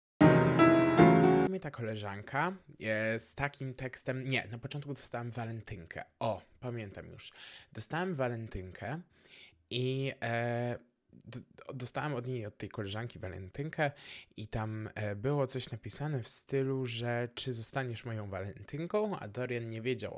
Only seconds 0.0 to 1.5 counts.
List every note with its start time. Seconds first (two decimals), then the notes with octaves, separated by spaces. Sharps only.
0.21 F1 E2 C3 D#3 F#3 D#4
0.59 E4
0.98 E2 C#3 F#3 A3 F4
1.24 F#4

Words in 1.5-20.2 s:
mnie ta koleżanka e, z takim tekstem. Nie, na początku dostałem walentynkę. O, pamiętam już. Dostałem walentynkę i e, dostałem od niej, od tej koleżanki walentynkę i tam e, było coś napisane w stylu, że czy zostaniesz moją walentynką, a Dorian nie wiedział